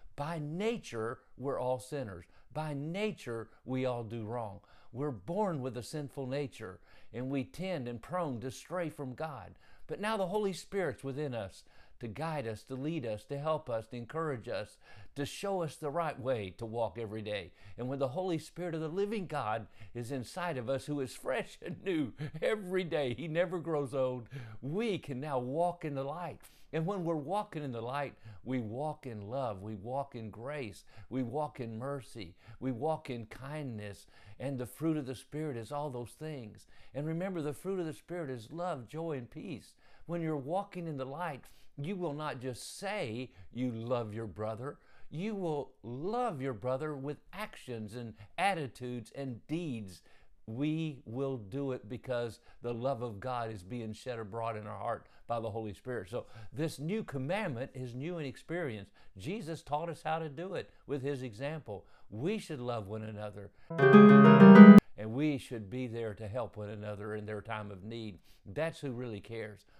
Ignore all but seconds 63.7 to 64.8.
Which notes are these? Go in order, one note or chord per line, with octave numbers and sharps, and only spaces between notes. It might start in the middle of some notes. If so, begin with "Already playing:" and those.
Already playing: E3
C#3 G4
G#3 G#4
C#3
E3 A#4
G3 A#4
G#3 B4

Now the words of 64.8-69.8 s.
and we should be there to help one another in their time of need. That's who really cares.